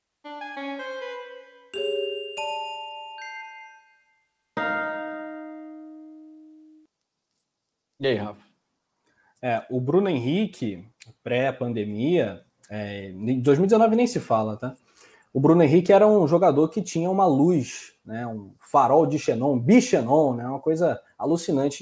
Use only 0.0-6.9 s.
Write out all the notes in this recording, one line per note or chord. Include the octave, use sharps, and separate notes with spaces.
D4
G#5
C#4
C5
B4
G4 G#4 C#5 F7
D5 A5 D#7 F7
G6 C7
D#4 F5